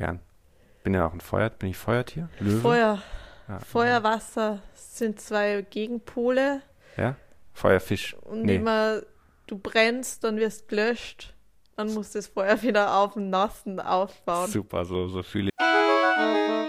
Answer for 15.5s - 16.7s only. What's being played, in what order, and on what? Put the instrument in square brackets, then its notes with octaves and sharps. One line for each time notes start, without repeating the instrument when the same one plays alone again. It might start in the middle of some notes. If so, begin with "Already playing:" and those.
[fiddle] E4 [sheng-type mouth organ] F#5
[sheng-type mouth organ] G#4
C#5
F#5
[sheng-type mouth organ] A3 [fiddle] D#4
[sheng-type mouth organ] G#4
A3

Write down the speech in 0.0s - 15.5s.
gern. Bin ja auch ein Feuer, bin ich Feuertier? Löwe? Feuer. Ja. Feuer, Wasser sind zwei Gegenpole. Ja? Feuerfisch. Und nee. immer du brennst, dann wirst gelöscht. Dann musst du das Feuer wieder auf dem Nassen aufbauen. Super, so, so fühle